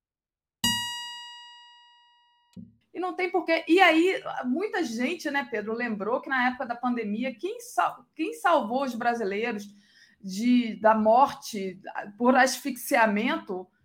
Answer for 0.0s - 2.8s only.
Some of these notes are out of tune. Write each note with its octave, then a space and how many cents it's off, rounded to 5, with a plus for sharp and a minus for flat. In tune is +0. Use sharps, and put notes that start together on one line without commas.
A#5 +45